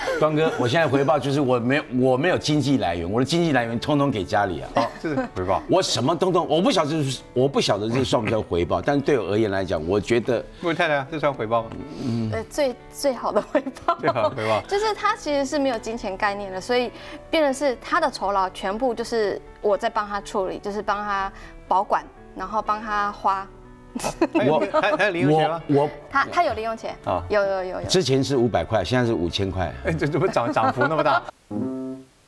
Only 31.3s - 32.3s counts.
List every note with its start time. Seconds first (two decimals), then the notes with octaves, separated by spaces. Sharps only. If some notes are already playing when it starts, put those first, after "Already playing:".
31.51 G#2
31.56 B2
31.61 C3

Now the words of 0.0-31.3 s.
端哥，我现在回报就是我没有我没有经济来源，我的经济来源通通给家里啊。好，这是回报。我什么通通，我不晓得，我不晓得这算不算回报。但是对我而言来讲，我觉得。位太太，这算回报吗？嗯，呃，最最好的回报。最好的回报。就是他其实是没有金钱概念的，所以变的是他的酬劳全部就是我在帮他处理，就是帮他保管，然后帮他花。我还还有零用钱吗？我他他有零用钱啊，有有有有。之前是五百块，现在是五千块。哎，这怎么涨涨幅那么大？